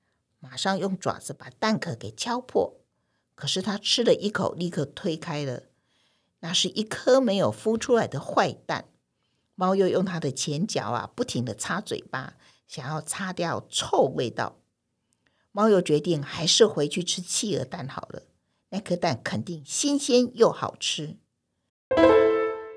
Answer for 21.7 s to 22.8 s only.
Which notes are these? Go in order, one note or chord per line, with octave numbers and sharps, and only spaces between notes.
C5
E4
C5
A4